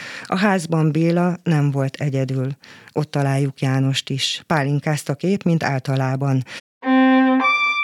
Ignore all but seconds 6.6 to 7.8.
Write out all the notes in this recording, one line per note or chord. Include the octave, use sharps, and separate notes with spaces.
C4
D6